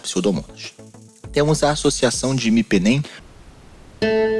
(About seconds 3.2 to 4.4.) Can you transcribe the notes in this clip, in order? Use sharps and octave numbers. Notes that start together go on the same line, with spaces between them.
A3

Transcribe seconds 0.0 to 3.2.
pseudomonas. Temos a associação de imipenem